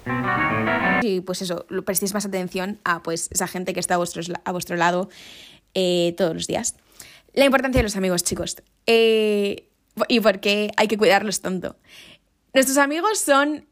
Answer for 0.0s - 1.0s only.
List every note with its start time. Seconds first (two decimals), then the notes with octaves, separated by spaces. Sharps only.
0.06 B2 C4
0.24 G3 F#4
0.36 D#2 D#4 C#5
0.50 A2
0.66 B3 E4 A#4 E5
0.80 F#3 G3 B3 C4 F4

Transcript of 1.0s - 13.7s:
y pues eso, prestéis más atención a pues esa gente que está a vuestro, a vuestro lado eh, todos los días. La importancia de los amigos, chicos. Eh, y por qué hay que cuidarlos tanto. Nuestros amigos son